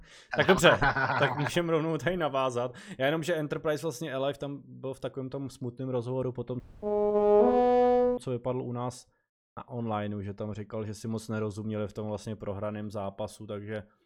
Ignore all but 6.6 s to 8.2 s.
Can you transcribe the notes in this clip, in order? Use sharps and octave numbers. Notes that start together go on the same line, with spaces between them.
G#3
G#3
B3